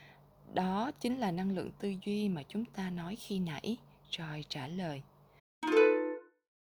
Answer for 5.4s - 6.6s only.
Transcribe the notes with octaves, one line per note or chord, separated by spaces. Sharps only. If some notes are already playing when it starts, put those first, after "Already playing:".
D#4 F4 A4 B4